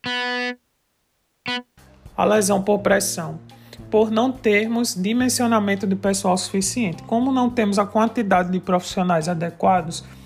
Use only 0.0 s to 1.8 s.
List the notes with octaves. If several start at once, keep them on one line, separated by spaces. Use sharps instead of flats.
B3
B3